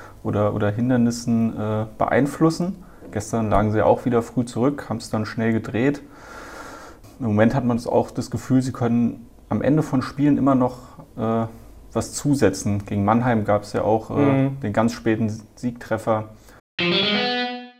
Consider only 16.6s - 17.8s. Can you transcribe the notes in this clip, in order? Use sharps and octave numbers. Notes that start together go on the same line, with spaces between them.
F3
G3
G#3
B3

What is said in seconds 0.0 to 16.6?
oder, oder Hindernissen äh, beeinflussen. Gestern lagen sie auch wieder früh zurück, haben es dann schnell gedreht. Im Moment hat man auch das Gefühl, sie können am Ende von Spielen immer noch äh, was zusetzen. Gegen Mannheim gab es ja auch äh, mhm. den ganz späten Siegtreffer.